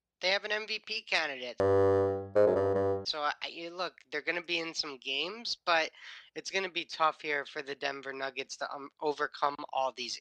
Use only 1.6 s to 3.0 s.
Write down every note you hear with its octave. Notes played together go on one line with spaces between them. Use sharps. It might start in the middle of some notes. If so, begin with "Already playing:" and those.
Already playing: G2
G#2
F#2
G2
G2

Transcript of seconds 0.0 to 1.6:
they have an MVP candidate.